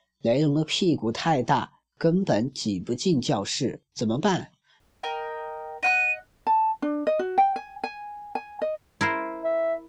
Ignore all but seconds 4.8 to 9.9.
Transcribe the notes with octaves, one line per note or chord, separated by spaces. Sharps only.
A#4 D#5 G5
D#5 F#5 F#6 D#7
A5
D4
D#5
F#4
G5
G#5
G#5
G#5
D#5
E4 A#4 C5
E5